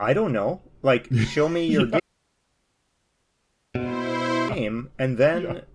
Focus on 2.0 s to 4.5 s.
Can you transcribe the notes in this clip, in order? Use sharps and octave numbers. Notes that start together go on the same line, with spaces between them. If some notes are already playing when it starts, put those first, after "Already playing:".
B2 E4 C5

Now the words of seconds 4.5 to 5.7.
game, and then Yeah.